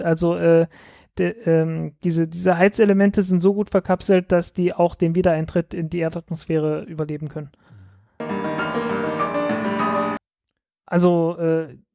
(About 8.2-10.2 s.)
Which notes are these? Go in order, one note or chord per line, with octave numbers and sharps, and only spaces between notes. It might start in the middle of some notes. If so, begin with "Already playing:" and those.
Already playing: A1 D#3 A#3
G2
D#3
A1 F6
A#3
G2
D#3
A#1 D6
D4
A2
G3
A#1 D#6
D4